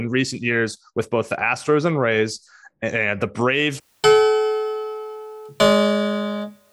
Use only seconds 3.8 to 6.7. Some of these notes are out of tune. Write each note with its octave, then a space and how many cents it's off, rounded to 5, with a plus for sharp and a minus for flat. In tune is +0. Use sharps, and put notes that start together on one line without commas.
A4 -35 F#5 +40
G#3 +0 D5 -40